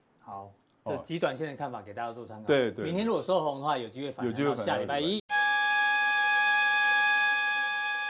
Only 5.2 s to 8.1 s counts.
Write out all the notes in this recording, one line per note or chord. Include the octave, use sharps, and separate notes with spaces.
G#5 D6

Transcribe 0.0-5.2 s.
好，这极短线的看法给大家做参考。对对。明天如果收红的话，有机会反弹到下礼拜一。